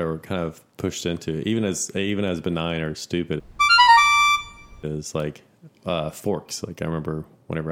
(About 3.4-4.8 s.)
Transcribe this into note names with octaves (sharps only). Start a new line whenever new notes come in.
D6
F6
B5
A#5
D6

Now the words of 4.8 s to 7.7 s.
as like uh, forks. Like I remember whenever